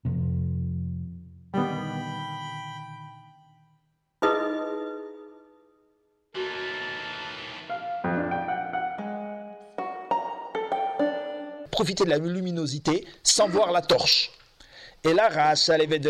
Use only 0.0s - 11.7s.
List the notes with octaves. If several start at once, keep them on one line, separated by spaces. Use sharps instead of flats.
F2 C3
A#2 D3 D#3 G3 B3 G5 B5
D#4 E4 G#4 B4 D#5 D#6
D#2 E3 F#4 A4 A#4
F5
F2
D4
G5
F#5
F#5
G#3
F#4
A#5
A4
G5
D4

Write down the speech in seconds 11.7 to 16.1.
profitez de la luminosité sans voir la torche. Et là,